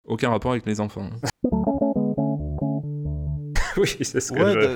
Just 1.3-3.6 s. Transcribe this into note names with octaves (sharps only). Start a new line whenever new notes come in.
B3
D2 F#3 A3
A3 C#4
D2
A3 C#4
D3 G#3 B3
D3 A3 C#4
D2
D3 A3 C#4
D3
D2
D3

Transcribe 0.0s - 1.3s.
Aucun rapport avec les enfants.